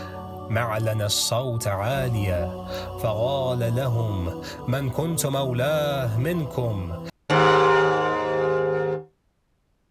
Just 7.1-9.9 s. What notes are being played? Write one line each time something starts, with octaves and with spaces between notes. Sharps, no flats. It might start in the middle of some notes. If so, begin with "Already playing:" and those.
D#2 G#2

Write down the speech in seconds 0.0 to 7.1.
معلن الصوت عاليا فقال لهم من كنت مولاه منكم